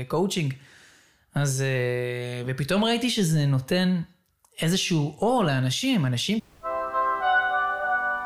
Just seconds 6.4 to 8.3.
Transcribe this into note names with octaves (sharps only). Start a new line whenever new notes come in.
G3 C4 E4 G4 C5 E5
C5 E5
C4 G4 D5 F#5
D5 F#5
G3 B3 D4 D5 F#5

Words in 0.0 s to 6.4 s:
קואוצ'ינג. אז, אה, ופתאום ראיתי שזה נותן איזשהו אור לאנשים, אנשים